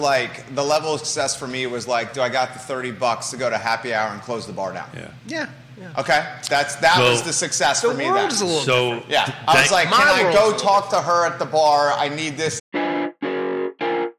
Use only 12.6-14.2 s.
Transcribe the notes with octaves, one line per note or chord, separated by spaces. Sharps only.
D4 F4 B4 C5 D#5 G#5
C#4 F#4 G#4 A#4
F4 A#4 C5 G5 G#5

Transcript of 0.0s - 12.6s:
like the level of success for me was like, do I got the thirty bucks to go to happy hour and close the bar down? yeah. Yeah, yeah. Okay, that's that So- was the success The for me. world then. is a little So yeah, th- I was like, can I go talk to her at the bar? I need this